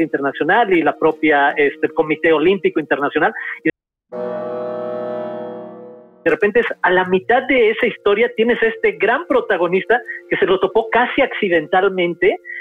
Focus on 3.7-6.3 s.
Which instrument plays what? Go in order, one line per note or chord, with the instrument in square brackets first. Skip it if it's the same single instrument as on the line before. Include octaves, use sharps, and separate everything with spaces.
[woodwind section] B2 D#3 E3 F#3 A3 A#3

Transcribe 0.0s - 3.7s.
internacional y la propia este, Comité Olímpico Internacional. Y